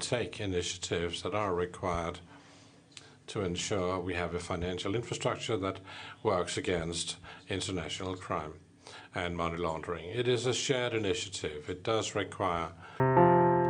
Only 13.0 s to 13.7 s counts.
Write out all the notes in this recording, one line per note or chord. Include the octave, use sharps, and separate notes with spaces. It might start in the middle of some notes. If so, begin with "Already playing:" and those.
Already playing: C3
F3